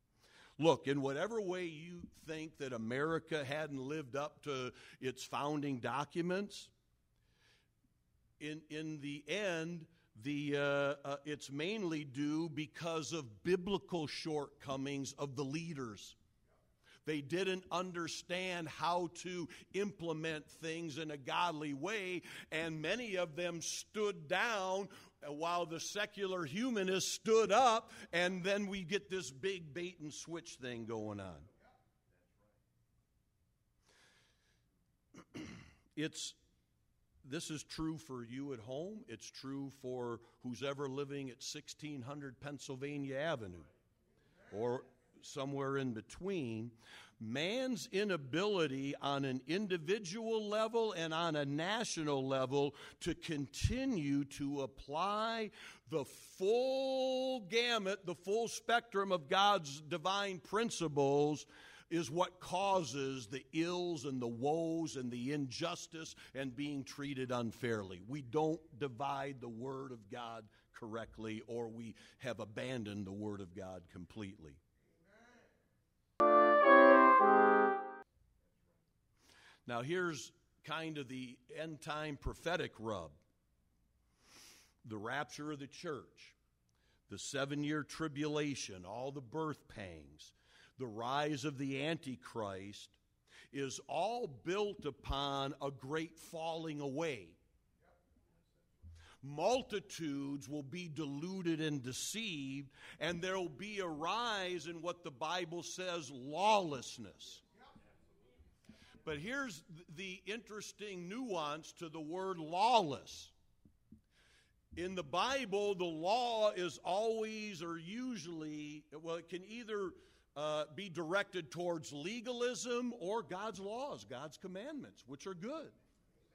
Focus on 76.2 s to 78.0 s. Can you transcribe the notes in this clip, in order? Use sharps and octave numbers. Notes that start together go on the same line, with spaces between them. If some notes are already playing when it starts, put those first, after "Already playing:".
Already playing: A3 D4 F4 D5
C4 E4 G4 C#5
C5
G#3 C4 D#4 G4